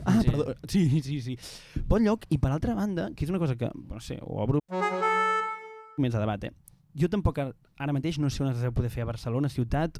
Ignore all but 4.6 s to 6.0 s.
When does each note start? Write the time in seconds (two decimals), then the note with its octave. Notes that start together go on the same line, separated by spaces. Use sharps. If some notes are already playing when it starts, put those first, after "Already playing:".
4.71 F#3
4.81 G#4
4.91 F#3
5.01 A4